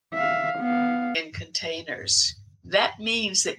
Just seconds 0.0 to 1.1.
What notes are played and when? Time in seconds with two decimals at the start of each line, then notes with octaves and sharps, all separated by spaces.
0.14 E5 F5
0.59 B3 F5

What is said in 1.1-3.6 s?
in containers, that means that